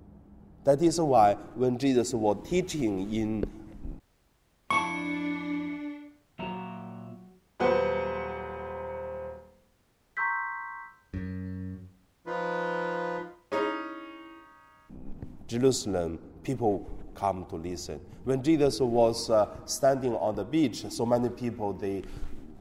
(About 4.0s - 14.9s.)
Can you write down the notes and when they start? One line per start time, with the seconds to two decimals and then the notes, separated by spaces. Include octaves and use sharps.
4.70 F2 D4 E4 A5 C#6 C#7
6.39 A#2 F#3 F#4 E5 A#5
7.60 D#1 F#3 B4 C5 F#5 C6
10.17 A#5 C6 C#6 E6 G6 B6
11.14 F#2
12.26 F3 D#4 F4 B4
13.52 C#4 D#4 E4 G#4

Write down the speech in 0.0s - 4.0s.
That is why when Jesus was teaching in